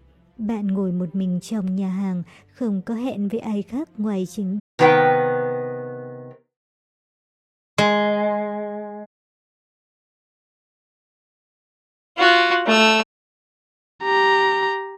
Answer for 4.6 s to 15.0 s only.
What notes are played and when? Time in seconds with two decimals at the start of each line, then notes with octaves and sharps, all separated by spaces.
4.79 C3 D#3 B3 B4 G5
7.78 G#3
12.18 F4 F#4
12.66 A3 E6
14.04 G4 A#5